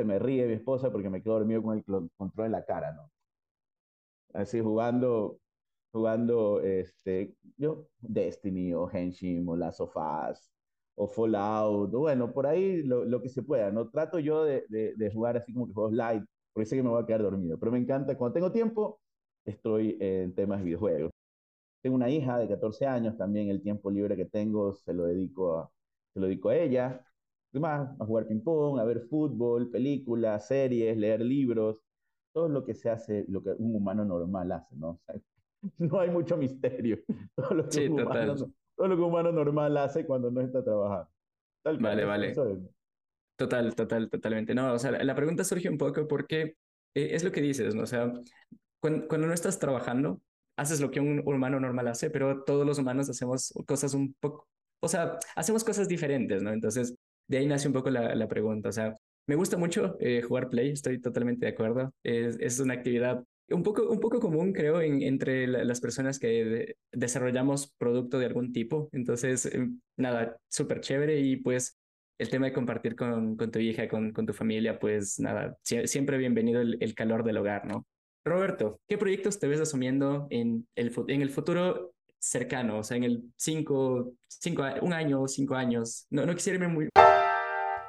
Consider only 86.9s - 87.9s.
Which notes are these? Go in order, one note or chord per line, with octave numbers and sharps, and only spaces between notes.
G4 A#4 D#5 F5 A5 E6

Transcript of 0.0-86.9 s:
me ríe mi esposa porque me quedo dormido con el control en la cara, ¿no? Así jugando jugando este, yo, Destiny o Henshin o Last of Us o Fallout, o bueno, por ahí lo, lo, que se pueda, ¿no? Trato yo de, de, jugar así como que juegos light, porque sé que me voy a quedar dormido, pero me encanta, cuando tengo tiempo, estoy en temas de videojuegos. Tengo una hija de 14 años, también el tiempo libre que tengo se lo dedico a, se lo dedico a ella, además a jugar ping pong, a ver fútbol, películas, series, leer libros, todo lo que se hace, lo que un humano normal hace, ¿no? no hay mucho misterio. Todo lo, que un humano, todo lo que un humano normal hace cuando no está trabajando. vale, vale. Total, total, totalmente. No, o sea, la, pregunta surge un poco porque eh, es lo que dices, ¿no? O sea, cuando, cuando, no estás trabajando, haces lo que un humano normal hace, pero todos los humanos hacemos cosas un poco, o sea, hacemos cosas diferentes, ¿no? Entonces, de ahí nace un poco la, la pregunta. O sea, me gusta mucho eh, jugar Play, estoy totalmente de acuerdo. Es, es una actividad un poco, un poco común, creo, en, entre las personas que desarrollamos producto de algún tipo. Entonces, em, nada, súper chévere y pues el tema de compartir con, con tu hija, con, con tu familia, pues nada, siempre bienvenido el, el, calor del hogar, ¿no? Roberto, ¿qué proyectos te ves asumiendo en el, en el futuro cercano, o sea, en el cinco, cinco, un año, cinco años? No, no quisiera irme